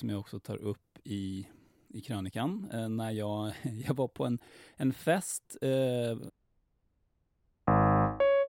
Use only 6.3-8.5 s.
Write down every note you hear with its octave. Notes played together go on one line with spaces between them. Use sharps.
G#1
C#5